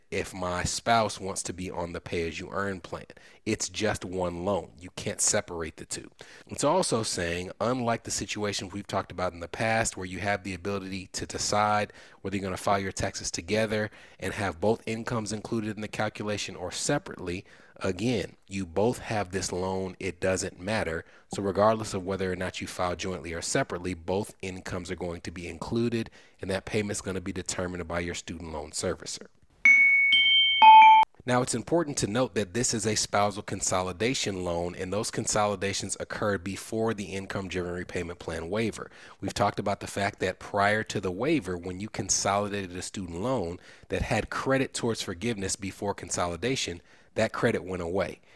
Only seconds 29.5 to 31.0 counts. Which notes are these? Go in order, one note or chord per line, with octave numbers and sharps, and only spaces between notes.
C#7
G7
A5
D7